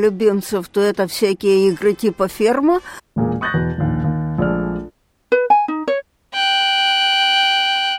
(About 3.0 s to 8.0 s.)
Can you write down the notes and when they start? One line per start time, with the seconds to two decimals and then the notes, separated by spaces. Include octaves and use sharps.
3.16 E1 A#2 A#3 G#4
3.41 C#6 D#6 F#6 G6 A6 A#6
3.54 E2 B2
3.78 A#1 D#2 A#2
4.04 D#2
4.38 A#1 G#3 A3 A4 D5 F6
5.32 B4
5.50 G#5
5.68 D#4
5.88 C#5
6.34 G5 F#6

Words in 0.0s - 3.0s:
любимцев, то это всякие игры типа ферма,